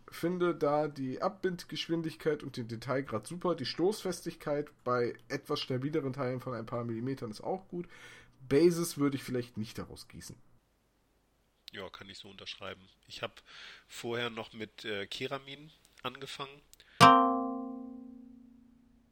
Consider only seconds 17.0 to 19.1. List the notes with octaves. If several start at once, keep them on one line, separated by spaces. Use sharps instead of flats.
A#3 C4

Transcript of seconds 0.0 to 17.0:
finde da die Abbindgeschwindigkeit und den Detailgrad super. Die Stoßfestigkeit bei etwas stabileren Teilen von ein paar Millimetern ist auch gut. Basis würde ich vielleicht nicht daraus gießen. Ja, kann ich so unterschreiben. Ich habe vorher noch mit äh, Keramin angefangen.